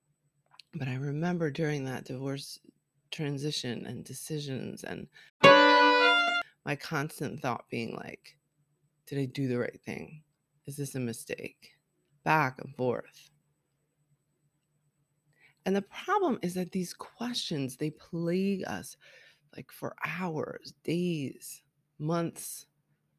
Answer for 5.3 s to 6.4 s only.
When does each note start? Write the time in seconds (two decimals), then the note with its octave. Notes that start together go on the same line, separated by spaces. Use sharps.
5.44 D4 B4 C#5
6.01 F5